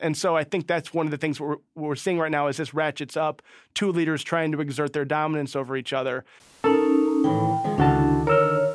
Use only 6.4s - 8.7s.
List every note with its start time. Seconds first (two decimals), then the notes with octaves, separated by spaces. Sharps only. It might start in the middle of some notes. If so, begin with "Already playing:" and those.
6.64 C#4 D#4 A4 A#4
7.24 A2 D#3 E3 G5
7.64 D#3 F3 G#3
7.78 C#2 D3 D#3 D4 E4 F#4 A5
8.27 A#4 C#5 E6 F6